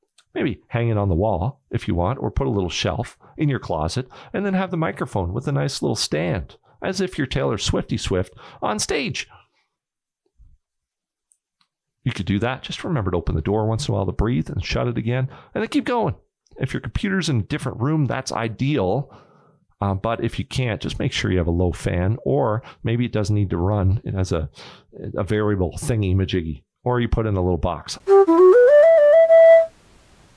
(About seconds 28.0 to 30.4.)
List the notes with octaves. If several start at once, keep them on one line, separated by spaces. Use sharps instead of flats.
G4
E4
F#4
B4
D5
E5
D5
E5
E5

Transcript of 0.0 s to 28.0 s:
maybe hang it on the wall if you want, or put a little shelf in your closet, and then have the microphone with a nice little stand, as if you're Taylor Swifty Swift on stage. You could do that. Just remember to open the door once in a while to breathe and shut it again, and then keep going. If your computer's in a different room, that's ideal. Uh, but if you can't, just make sure you have a low fan, or maybe it doesn't need to run. It has a, a variable thingy majiggy, or you put in a little box.